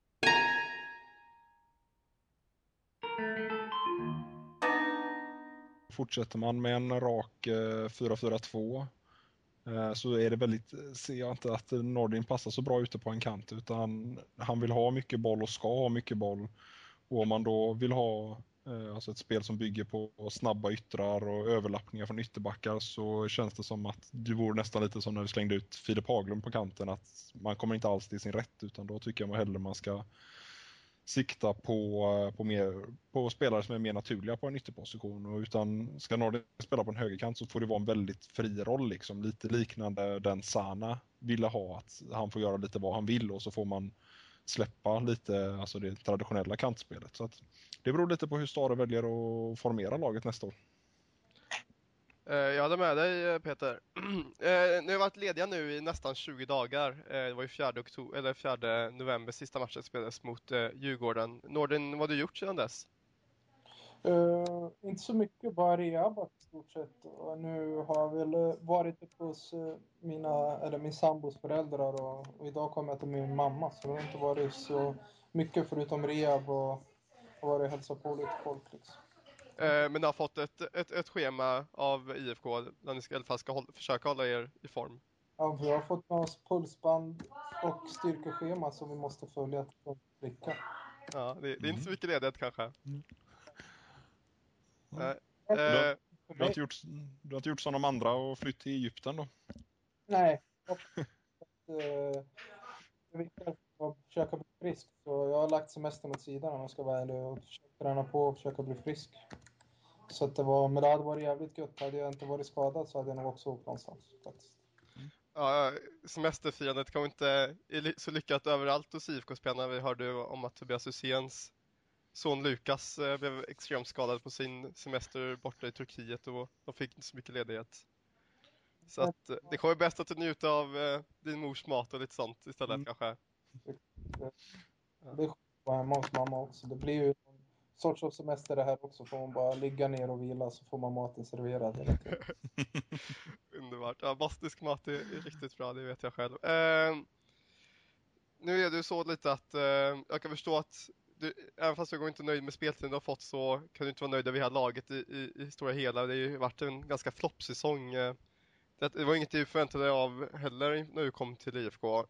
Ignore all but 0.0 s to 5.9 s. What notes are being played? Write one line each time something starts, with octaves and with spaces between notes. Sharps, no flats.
G#5 A#5
A#4
A3
A3
A4
C6
F4
D#2
B3 D4 D#4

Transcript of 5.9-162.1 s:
Fortsätter man med en rak eh, 4-4-2 så är det väldigt, ser jag inte att Nordin passar så bra ute på en kant utan han vill ha mycket boll och ska ha mycket boll. Och om man då vill ha Eh, alltså ett spel som bygger på snabba yttrar och överlappningar från ytterbackar så känns det som att det vore nästan lite som när vi slängde ut Filip Haglund på kanten att man kommer inte alls till sin rätt utan då tycker jag hellre man ska sikta på, eh, på, mer, på spelare som är mer naturliga på en ytterposition. Och utan ska Nordin spela på en högerkant så får det vara en väldigt fri roll. Liksom. Lite liknande den Sana ville ha. Att han får göra lite vad han vill och så får man släppa lite alltså det traditionella kantspelet. Så att det beror lite på hur Stare väljer att formera laget nästa år. Eh, jag håller med dig eh, Peter. Eh, Ni har varit lediga nu i nästan 20 dagar. Det var ju 4, oktober, eller 4 november sista matchen spelades mot Djurgården. Norden, vad har du gjort sedan dess? Uh, inte så mycket, bara rehabat i stort sett. Och nu har jag väl varit hos mina, eller min sambos föräldrar och, och, idag kommer jag till min mamma. Så det har inte varit så mycket förutom rehab och, och varit och hälsat på lite folk. Liksom. Eh, men ni har fått ett, ett, ett schema av IFK där ni ska, i alla fall ska hålla, försöka hålla er i form. Ja, vi har fått med oss pulsband och styrkeschema som vi måste följa till pricka. Ja, det, det, är inte så mycket ledighet kanske. Mm. Mm. Du, har, eh, du, har inte gjort, du har inte gjort som de andra och flytt till Egypten då? Nej. är viktigt att försöka bli frisk. Så jag har lagt semestern åt sidan om jag ska vara ärlig och träna på och försöka bli frisk. Så att det var, men det hade varit jävligt gött. Hade jag inte varit skadad så hade jag nog också åkt någonstans faktiskt. Ja, semesterfirandet kanske inte är så lyckat överallt hos IFK-spelarna. Vi hörde om att Tobias Hyséns son Lukas eh, blev extremt skadad på sin semester borta i Turkiet och de fick inte så mycket ledighet. Så att eh, det kommer bäst att du njuter av eh, din mors mat och lite sånt istället mm. kanske. Det, är hemma hos mamma också. Det blir ju sorts av semester det här också. Får man bara ligga ner och vila så får man maten serverad hela tiden. Underbart. Ja, bastisk mat är, är, riktigt bra, det vet jag själv. Eh, nu är det ju så lite att eh, jag kan förstå att du, även fast jag inte är nöjd med speltiden du har fått så kan du inte vara nöjd över hela laget i, i, i stora hela. Det har ju varit en ganska floppsäsong. Eh. Det, det var inget du förväntade dig av heller när du kom till IFK.